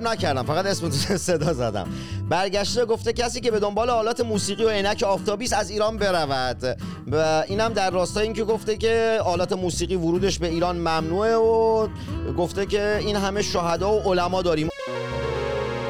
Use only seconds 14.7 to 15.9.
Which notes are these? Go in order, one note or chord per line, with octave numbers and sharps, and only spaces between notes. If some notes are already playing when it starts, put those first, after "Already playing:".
Already playing: C#5
C5
B2
A#4
C#2 A#4
A4
B2 G#4
A4
C#2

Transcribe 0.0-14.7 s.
نکردم. فقط اسم صدا زدم. برگشته گفته کسی که به دنبال آلات موسیقی و عینک آفتابی است از ایران برود. و اینم در راستای اینکه گفته که آلات موسیقی ورودش به ایران ممنوعه و گفته که این همه شهدا و علما داریم.